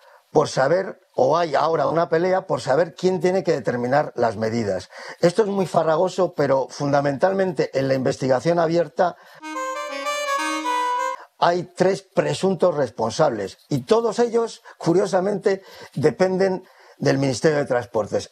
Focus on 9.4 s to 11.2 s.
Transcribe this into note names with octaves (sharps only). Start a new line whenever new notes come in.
D#4
C5
D5
C#4
D5
C#5
D#4
B4
C5